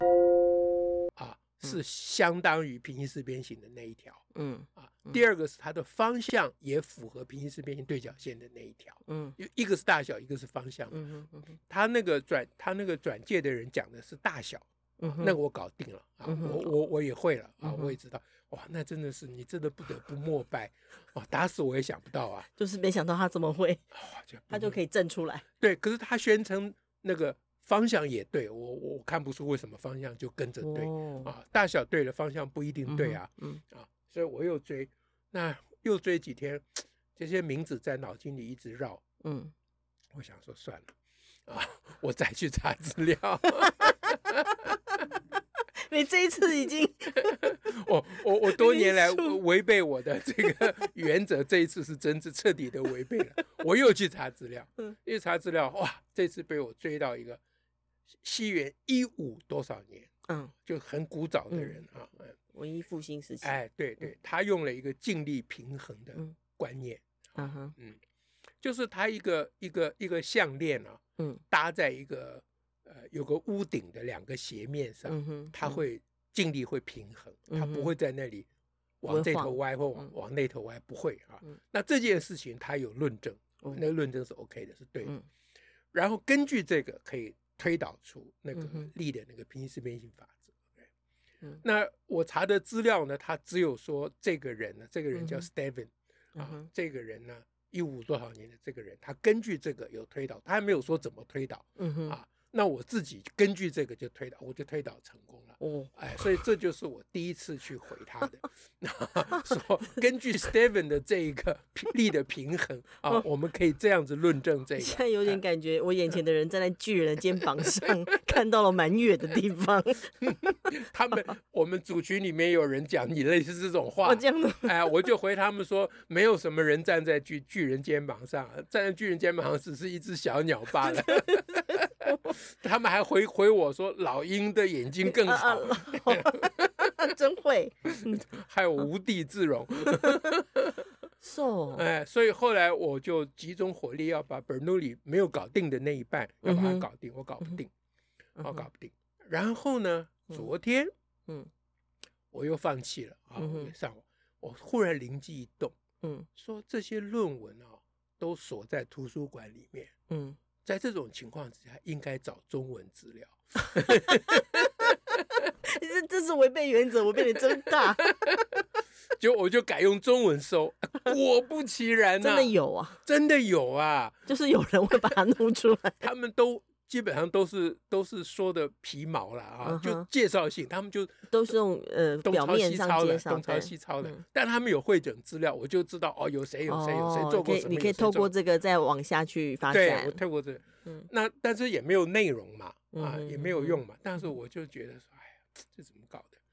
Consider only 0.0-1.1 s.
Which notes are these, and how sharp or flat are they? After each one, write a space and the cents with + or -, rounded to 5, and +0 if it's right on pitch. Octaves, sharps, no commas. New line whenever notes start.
F4 +0 C5 +0 F5 +30